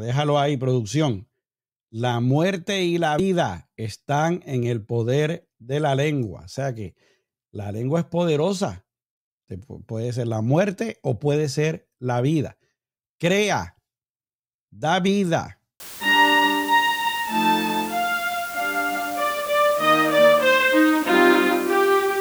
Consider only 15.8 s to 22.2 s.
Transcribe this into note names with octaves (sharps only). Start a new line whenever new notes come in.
G3 D4 A#5
A#5
F3 A3 D#4 A5
F5
G3 D4 F5
D5
D5
D#3 A#3 D#4 D#5
D5
C5
D#4
G3 C4 D#4 F4
G4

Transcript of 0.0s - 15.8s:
Déjalo ahí, producción. La muerte y la vida están en el poder de la lengua. O sea que la lengua es poderosa. Puede ser la muerte o puede ser la vida. Crea, da vida,